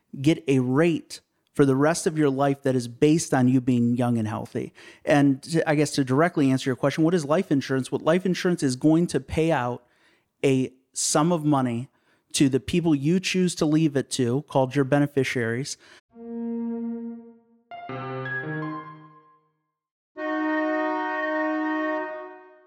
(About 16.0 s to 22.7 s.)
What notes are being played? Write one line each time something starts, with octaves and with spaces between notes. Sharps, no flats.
A#3
F5
C3
G#6
D#3
C6
D#4 F#4 D#5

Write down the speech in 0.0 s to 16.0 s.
get a rate for the rest of your life that is based on you being young and healthy. And to, I guess to directly answer your question, what is life insurance? What life insurance is going to pay out a sum of money to the people you choose to leave it to, called your beneficiaries,